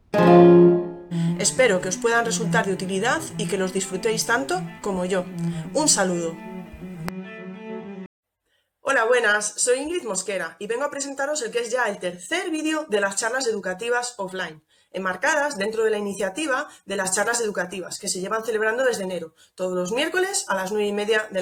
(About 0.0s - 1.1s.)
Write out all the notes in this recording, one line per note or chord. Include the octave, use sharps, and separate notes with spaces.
F3 G#3 C#4 F4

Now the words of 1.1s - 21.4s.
Espero que os puedan resultar de utilidad y que los disfrutéis tanto como yo. Un saludo. Hola, buenas, soy Ingrid Mosquera y vengo a presentaros el que es ya el tercer vídeo de las charlas educativas offline, enmarcadas dentro de la iniciativa de las charlas educativas que se llevan celebrando desde enero, todos los miércoles a las nueve y media de